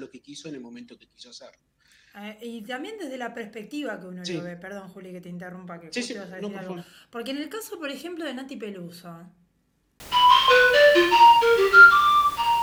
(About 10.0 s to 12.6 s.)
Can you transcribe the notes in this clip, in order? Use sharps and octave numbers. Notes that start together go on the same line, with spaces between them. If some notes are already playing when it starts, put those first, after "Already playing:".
B5
C6
B4
D5
F4
A#5
A#4
G4
F6
D6
A#5